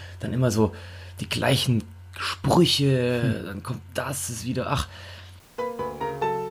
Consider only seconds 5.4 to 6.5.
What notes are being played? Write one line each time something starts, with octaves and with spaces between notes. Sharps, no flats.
A#3 B4 B5
D2 B4 B5
C#3 A#4 A#5
F#3 A4 A5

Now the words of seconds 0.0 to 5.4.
Dann immer so die gleichen Sprüche, dann kommt das, ist wieder, ach,